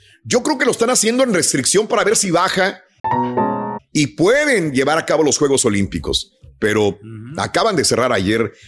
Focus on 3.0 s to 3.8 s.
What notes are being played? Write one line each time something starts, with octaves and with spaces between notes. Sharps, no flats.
A5
B2 A#5
G#3 C#4 A5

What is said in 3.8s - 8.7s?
y pueden llevar a cabo los Juegos Olímpicos. Pero acaban de cerrar ayer